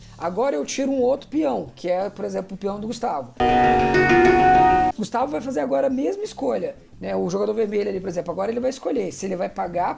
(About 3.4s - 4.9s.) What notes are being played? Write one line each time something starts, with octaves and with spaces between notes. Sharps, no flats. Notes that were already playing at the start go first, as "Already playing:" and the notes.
Already playing: B2 B3 D#4 A#4
C#3
A#3
C#3
D#4 F#4
B3 F4
C#3 F#4
F#3
D#4
F#3